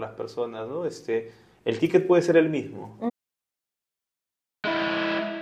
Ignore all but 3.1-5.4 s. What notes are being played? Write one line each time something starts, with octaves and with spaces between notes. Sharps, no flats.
G#3 E4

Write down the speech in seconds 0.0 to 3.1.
las personas, ¿no? Este, el ticket puede ser el mismo.